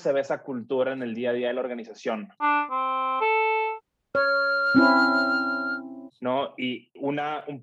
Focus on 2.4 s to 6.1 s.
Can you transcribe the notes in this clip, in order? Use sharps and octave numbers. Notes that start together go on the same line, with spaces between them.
D4
C4
A4
C#5 F6
C4 C#4 E4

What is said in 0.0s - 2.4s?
se ve esa cultura en el día a día de la organización,